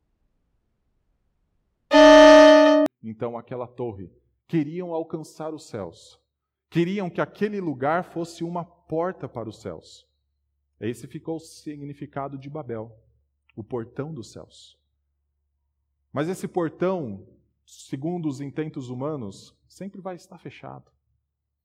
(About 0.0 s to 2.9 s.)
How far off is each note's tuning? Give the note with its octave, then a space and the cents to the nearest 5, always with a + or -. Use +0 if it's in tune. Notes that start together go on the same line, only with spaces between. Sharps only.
D4 +0 D#5 +0